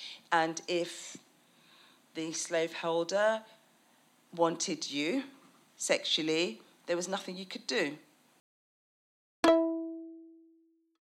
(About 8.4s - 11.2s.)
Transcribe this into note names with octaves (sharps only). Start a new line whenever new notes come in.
E4 E5